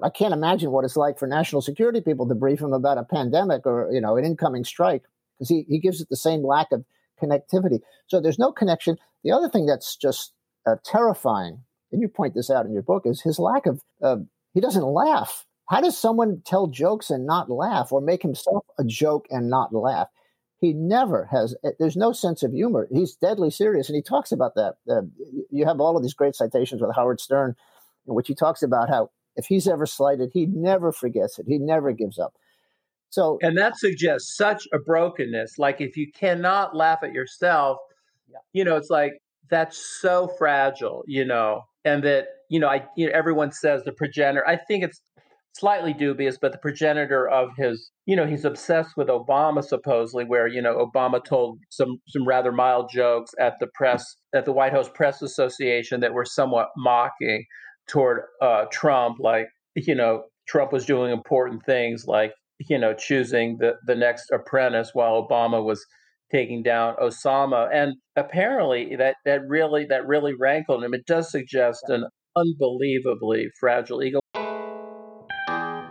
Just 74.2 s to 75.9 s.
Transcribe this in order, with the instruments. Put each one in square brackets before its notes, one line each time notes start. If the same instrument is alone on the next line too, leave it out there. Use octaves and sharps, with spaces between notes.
[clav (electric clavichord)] G#3 A3 B4
[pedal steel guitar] G5
[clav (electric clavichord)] E2 G#4 D5